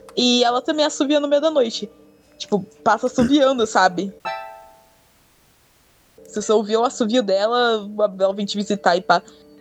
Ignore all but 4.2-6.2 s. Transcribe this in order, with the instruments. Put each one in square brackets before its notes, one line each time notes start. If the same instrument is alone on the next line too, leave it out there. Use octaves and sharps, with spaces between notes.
[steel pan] E5 G5 A5 E6